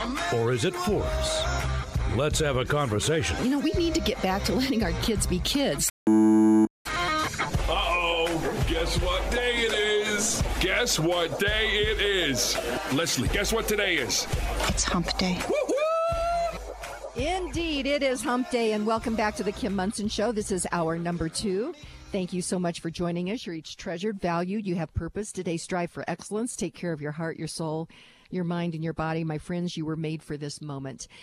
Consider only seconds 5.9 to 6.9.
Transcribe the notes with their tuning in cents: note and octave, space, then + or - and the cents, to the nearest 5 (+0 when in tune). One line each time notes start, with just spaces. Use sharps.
A3 -35 E4 -20